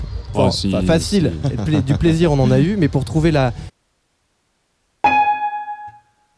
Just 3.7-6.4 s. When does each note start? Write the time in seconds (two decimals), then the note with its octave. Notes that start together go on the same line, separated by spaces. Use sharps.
5.04 G#5 D#7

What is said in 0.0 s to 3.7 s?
Oh, Enfin, si, pas facile, du plaisir on en a eu, mais pour trouver la,